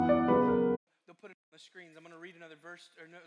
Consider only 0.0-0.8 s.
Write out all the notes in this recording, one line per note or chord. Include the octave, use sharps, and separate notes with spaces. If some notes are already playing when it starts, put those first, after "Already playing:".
Already playing: F#2 E3 B3 F#5
D5
C#3 F#3 B3 B4
A#4